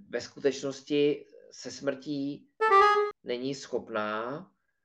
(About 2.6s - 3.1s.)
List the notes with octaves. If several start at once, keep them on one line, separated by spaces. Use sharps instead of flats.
A4
G4
G#4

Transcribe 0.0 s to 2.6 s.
ve skutečnosti se smrtí